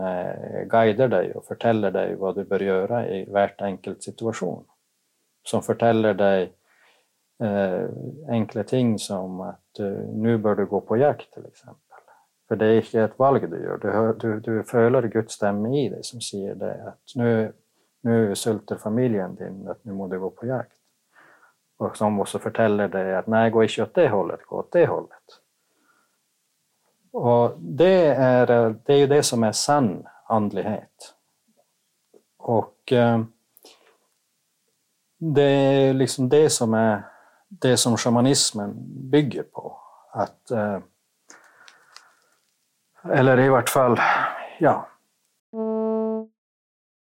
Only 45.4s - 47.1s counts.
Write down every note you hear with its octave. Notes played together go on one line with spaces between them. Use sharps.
A3